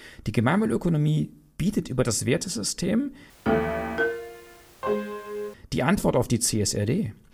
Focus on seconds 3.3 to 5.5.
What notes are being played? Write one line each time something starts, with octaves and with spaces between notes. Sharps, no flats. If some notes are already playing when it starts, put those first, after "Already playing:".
A1 D#2 F3 A4
F4 A#4
G#3 C5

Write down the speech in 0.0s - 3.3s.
Die Gemeinwohlökonomie bietet über das Wertesystem